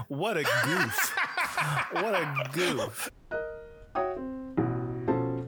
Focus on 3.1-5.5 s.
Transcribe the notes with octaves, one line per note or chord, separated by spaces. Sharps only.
A#4 D#5 F#6
F#4 C#5 E5 G5 D#6
C4
A1 B2
B2 F3 C#4 A4 C5 A5